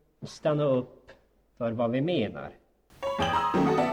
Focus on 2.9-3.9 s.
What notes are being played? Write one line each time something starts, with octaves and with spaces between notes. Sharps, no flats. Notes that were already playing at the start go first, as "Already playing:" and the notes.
C#5 B5
E2 G#4 G5 D#6 G#6 F#7
A#5 C6 D#6 E6
D#3 F#3 A3 A#3 C#4
F#4 A4 F#5 D#6
B3 D5 E5 F#5 A5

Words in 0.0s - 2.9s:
stanna upp för vad vi menar.